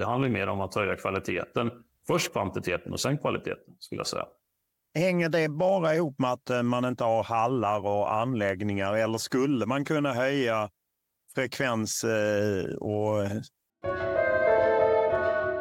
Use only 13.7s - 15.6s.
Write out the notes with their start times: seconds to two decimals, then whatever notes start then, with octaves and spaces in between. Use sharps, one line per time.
13.84 F#4 C#5
14.00 E5
14.16 C5 D#5
14.32 D#5
14.47 A4 C#5
14.58 C5
14.79 D#5
15.10 F#4 D#5
15.42 E5